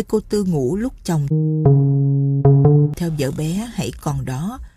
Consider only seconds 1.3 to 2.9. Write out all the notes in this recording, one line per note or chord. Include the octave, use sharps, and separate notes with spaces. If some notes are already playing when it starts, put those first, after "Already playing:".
Already playing: D#3
C#3
C#3
D3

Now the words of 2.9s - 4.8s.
theo vợ bé hãy còn đó,